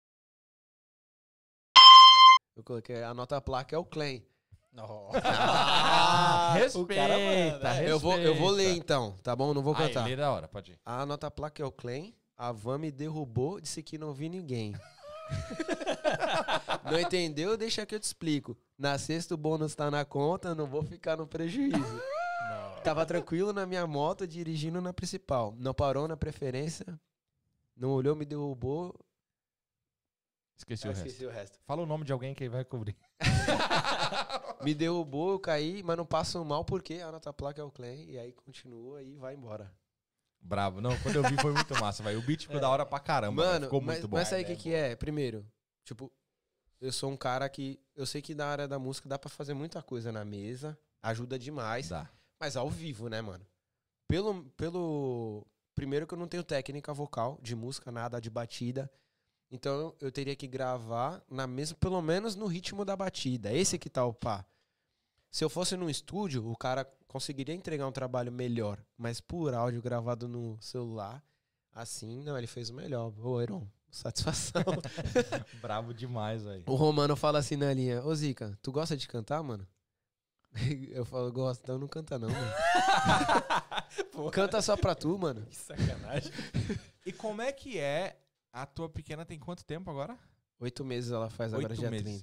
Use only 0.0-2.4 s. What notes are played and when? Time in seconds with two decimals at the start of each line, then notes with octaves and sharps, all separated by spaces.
1.77 C6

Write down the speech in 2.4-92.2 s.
Eu coloquei A Nota Placa é o Clem. Ah, o cara manda, Eu vou, eu vou ler então, tá bom? Não vou Aí, cantar. lê da hora, pode ir. A nota placa é o Clem. A van me derrubou, disse que não vi ninguém. não entendeu? Deixa que eu te explico. Na sexta o bônus tá na conta, não vou ficar no prejuízo. Tava tranquilo na minha moto, dirigindo na principal. Não parou na preferência. Não olhou, me derrubou. Esqueci Ah, o resto. esqueci o resto. Fala o nome de alguém que aí vai cobrir. Me derrubou, eu caí, mas não passo mal porque a nota placa é o Clem. E aí continua e vai embora. Bravo. Não, quando eu vi foi muito massa, velho. O beat ficou da hora pra caramba. Mano, ficou mas, muito bom. mas sabe o que, que é? Primeiro, tipo, eu sou um cara que. Eu sei que na área da música dá pra fazer muita coisa na mesa, ajuda demais, Dá. mas ao vivo, né, mano? Pelo. pelo primeiro que eu não tenho técnica vocal de música, nada de batida. Então eu teria que gravar na mesma, pelo menos no ritmo da batida. Esse que tá o pá. Se eu fosse num estúdio, o cara conseguiria entregar um trabalho melhor. Mas por áudio gravado no celular, assim, não, ele fez o melhor. Ô, Heron, satisfação. Bravo demais, velho. o Romano fala assim na linha, ô Zica, tu gosta de cantar, mano? Eu falo, gosto, então não canta não, mano. canta só pra tu, mano. Que sacanagem. E como é que é? A tua pequena tem quanto tempo agora? O Oito meses ela faz agora Oito dia meses.